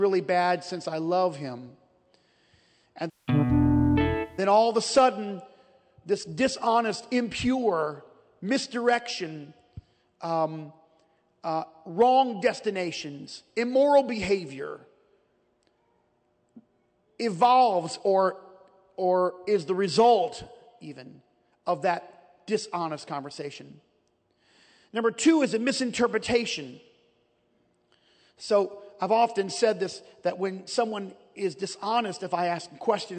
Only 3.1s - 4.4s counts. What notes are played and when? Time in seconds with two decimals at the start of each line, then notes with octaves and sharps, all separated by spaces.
3.29 B2 D3
3.49 E1 D4
3.97 E4 A4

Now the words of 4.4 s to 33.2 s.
then all of a sudden, this dishonest, impure misdirection, um, uh, wrong destinations, immoral behavior evolves or, or is the result even of that dishonest conversation. Number two is a misinterpretation. So I've often said this that when someone is dishonest, if I ask a question